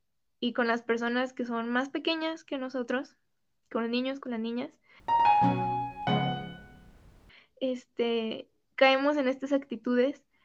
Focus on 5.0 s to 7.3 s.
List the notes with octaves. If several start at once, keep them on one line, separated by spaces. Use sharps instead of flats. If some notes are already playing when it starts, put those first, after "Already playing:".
A#5
A#5
G#5
B2 F#3 C#4 F#4
C#3 F3 G#3 B3 F#5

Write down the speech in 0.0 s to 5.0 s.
y con las personas que son más pequeñas que nosotros, con los niños, con las niñas,